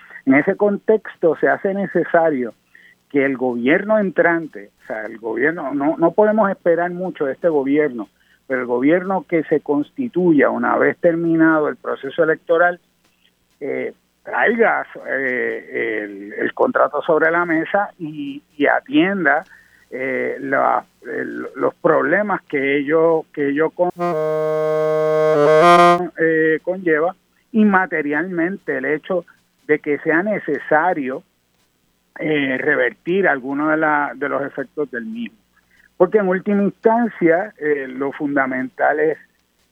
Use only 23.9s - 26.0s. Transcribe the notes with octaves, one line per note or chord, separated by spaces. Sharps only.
F3
D#3
D3
D#3
F3
F3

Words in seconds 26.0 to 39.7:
eh, conlleva y materialmente el hecho de que sea necesario eh, revertir algunos de, la, de los efectos del mismo. Porque en última instancia eh, lo fundamental es